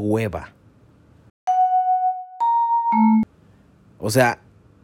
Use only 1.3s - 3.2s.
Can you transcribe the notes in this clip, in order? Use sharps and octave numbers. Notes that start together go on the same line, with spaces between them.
F#5
A#5
A3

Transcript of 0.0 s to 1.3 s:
hueva.